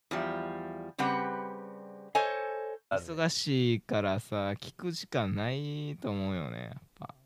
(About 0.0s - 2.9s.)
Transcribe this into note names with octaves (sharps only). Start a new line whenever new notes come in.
E2 F3 G3
C#3 G3 C4 G4 B4 F#5
A4 C5 C#5 D#5 G#5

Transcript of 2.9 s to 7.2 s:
忙しいからさ聞く時間ないと思うよねやっぱ。